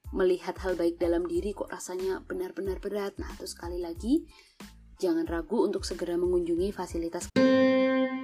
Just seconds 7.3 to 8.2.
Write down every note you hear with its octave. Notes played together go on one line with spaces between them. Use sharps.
C4